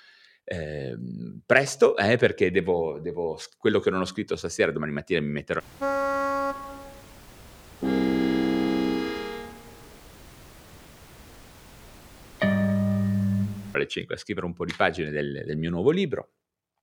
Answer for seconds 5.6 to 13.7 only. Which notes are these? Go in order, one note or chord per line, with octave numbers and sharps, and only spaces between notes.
C#4
C2 A#3 G#4
G#2 G3 D5 D#5